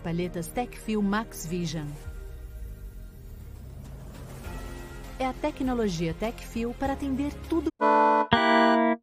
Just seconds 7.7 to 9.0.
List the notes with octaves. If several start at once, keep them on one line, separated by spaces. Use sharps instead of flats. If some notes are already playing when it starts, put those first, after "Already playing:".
A3 D4 B4
A#3 E4 G4 F#6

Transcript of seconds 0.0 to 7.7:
palhetas TechFil Max Vision. É a tecnologia TechFil para atender tudo